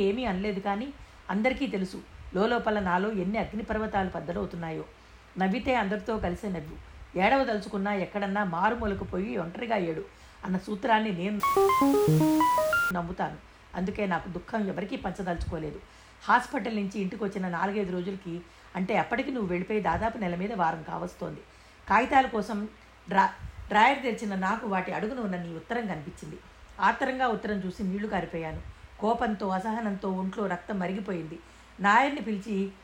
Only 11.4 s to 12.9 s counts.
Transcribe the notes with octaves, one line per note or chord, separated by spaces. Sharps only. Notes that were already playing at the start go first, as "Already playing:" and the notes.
C#6
G4
C6
C#4
G#4
D#3
D#4
B5
D#5
F6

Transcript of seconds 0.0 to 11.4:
ఏమీ అనలేదు కానీ అందరికీ తెలుసు. లోపల నాలో ఎన్ని అగ్నిపర్వతాలు పద్దలవుతున్నాయో. నవ్వితే అందరితో కలిసే నవ్వు. ఏడవదలుచుకున్నా ఎక్కడన్నా మారుమూలకు పోయి ఒంటరిగా ఏడు అన్న సూత్రాన్ని నేను